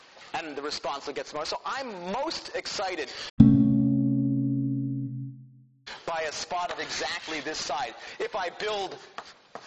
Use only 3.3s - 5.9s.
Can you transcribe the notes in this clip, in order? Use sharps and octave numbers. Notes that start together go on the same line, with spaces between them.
C3 A3 C#4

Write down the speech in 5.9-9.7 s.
by a spot of exactly this size. If I build